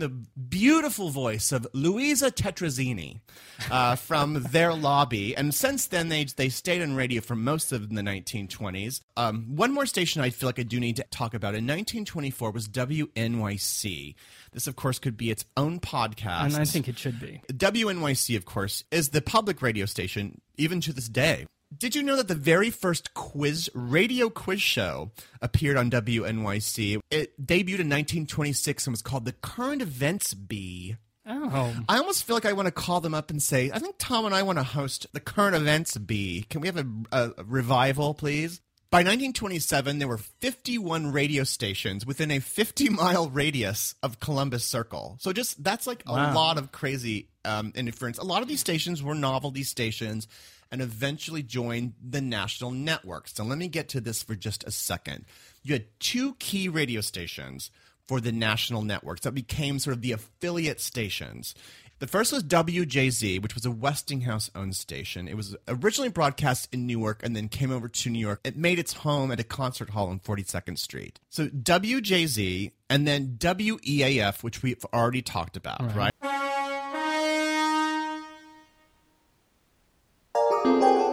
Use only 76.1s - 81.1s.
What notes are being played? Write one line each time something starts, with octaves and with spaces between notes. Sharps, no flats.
C#4
D#4
A#4 D5 F5 G#5 A#5
F#4 G#4 A#5 D6 D#6
C4 F4 A4
G4 G#4 B4 C#5 G5 G#5
A4 F#5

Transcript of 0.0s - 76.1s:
the beautiful voice of Luisa Tetrazzini uh, from their lobby. And since then, they, they stayed on radio for most of the 1920s. Um, one more station I feel like I do need to talk about in 1924 was WNYC. This, of course, could be its own podcast. And I think it should be. WNYC, of course, is the public radio station even to this day. Did you know that the very first quiz radio quiz show appeared on WNYC? It debuted in 1926 and was called the Current Events Bee. Oh. I almost feel like I want to call them up and say, I think Tom and I want to host the Current Events Bee. Can we have a, a revival, please? By 1927, there were 51 radio stations within a 50 mile radius of Columbus Circle. So just that's like a lot of crazy um, interference. A lot of these stations were novelty stations and eventually joined the national network. So let me get to this for just a second. You had two key radio stations for the national networks that became sort of the affiliate stations. The first was WJZ, which was a Westinghouse owned station. It was originally broadcast in Newark and then came over to New York. It made its home at a concert hall on 42nd Street. So WJZ and then WEAF, which we've already talked about, right?